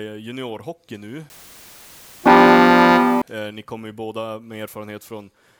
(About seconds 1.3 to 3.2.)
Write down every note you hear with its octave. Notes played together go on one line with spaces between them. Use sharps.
F3 G3 B3 D4 G4 A5